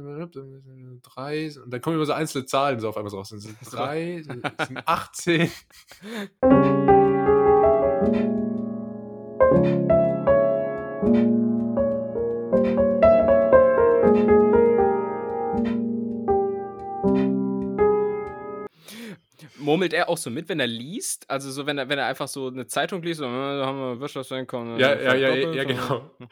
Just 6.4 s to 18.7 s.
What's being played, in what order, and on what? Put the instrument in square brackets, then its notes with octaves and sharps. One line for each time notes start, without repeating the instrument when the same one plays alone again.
[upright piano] C4
C#3 G3 C#4
G4
G#4
G#4
E5
C#5
A#2 G#3
C5
C#3 F3 G#3 C#5
E5
C#5
A#2 G#3
C#5
A#4
A#2 G3 C5
C#5
E5
E5
C#5
C5
A#4
A#2 G#3 G#4
G#4
A#4
G4
A#2 G#3
G4
C3 G3
G#4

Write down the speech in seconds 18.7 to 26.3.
Murmelt er auch so mit, wenn er liest? Also so, wenn er, wenn er einfach so eine Zeitung liest, so, äh, da haben wir Wirtschaftseinkommen. Ja, äh, ja, ja, ja, äh, genau.